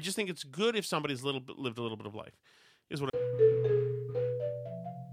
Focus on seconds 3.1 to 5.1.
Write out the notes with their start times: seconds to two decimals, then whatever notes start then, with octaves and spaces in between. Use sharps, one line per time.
3.13 B2 B4
3.33 B2
3.39 A4
3.52 B2
3.64 G#4
3.71 B2
3.90 B2
4.09 B2
4.15 B4
4.27 B2
4.40 D5
4.46 B2
4.65 F3 E5
4.84 C3 F5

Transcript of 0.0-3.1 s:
just think it's good if somebody's little lived a little bit of life. Is what